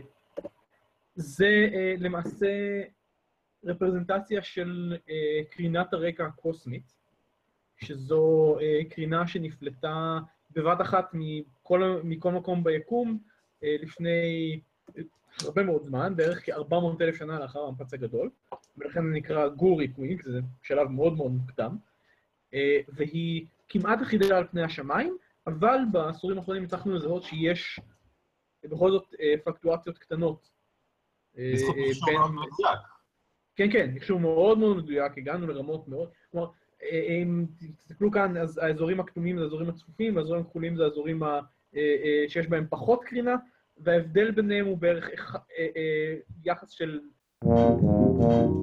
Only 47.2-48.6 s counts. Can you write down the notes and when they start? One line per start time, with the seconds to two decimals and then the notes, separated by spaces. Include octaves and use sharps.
47.44 F2 A#2
47.63 C3 F3
47.81 F2 G#2
47.99 C3 F3
48.18 G#1 A#2
48.36 F#2 D#3